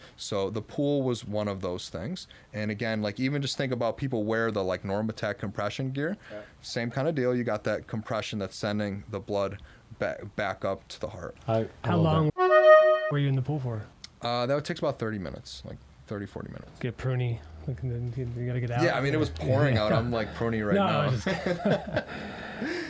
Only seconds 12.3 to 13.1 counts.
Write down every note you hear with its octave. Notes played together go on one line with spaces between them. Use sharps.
F#4
D#5
D#5